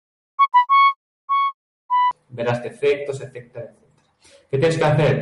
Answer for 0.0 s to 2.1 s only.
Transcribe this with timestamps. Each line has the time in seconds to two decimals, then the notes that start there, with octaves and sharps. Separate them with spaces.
0.39 C#6
0.54 B5
0.70 C#6
1.29 C#6
1.90 B5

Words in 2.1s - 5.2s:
verás defectos, etcétera, etcétera. ¿Qué tienes que hacer?